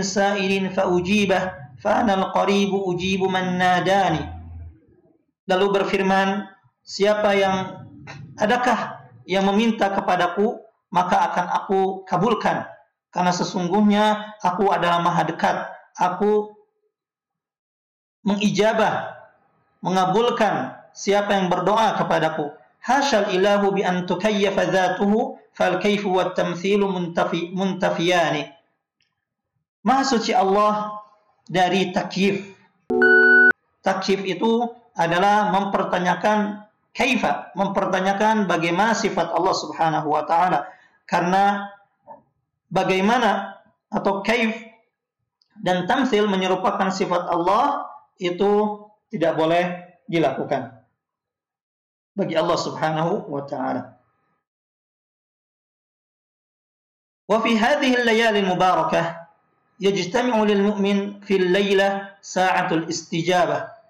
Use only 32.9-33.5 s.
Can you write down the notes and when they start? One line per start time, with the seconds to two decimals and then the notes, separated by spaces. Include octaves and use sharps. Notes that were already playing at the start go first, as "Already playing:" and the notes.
Already playing: B3 F#4 A4
33.02 F#6
33.23 F#6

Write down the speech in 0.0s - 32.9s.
سائل فأجيبه فأنا القريب أجيب من ناداني lalu berfirman siapa yang adakah yang meminta kepadaku maka akan aku kabulkan karena sesungguhnya aku adalah maha dekat aku mengijabah mengabulkan siapa yang berdoa kepadaku hasyal ilahu bi an tukayyafa dhatuhu fal kayfu wat tamthilu muntafi muntafiyani Maha suci Allah dari takyif.